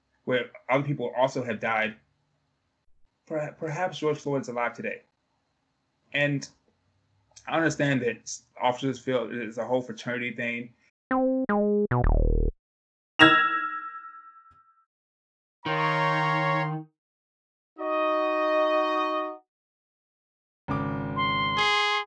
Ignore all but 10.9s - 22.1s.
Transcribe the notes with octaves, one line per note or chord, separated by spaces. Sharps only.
C4
G#3
B2
D#1
E6 F6 G#6 A#6 E7 F7
D#3 C#5 F5 A#5 C6
D#4 F#4 D#5
G#1 C#3 D6
C6
G#4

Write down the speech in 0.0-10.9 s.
where other people also have died, perhaps George Floyd's alive today. And I understand that officers feel it's a whole fraternity thing,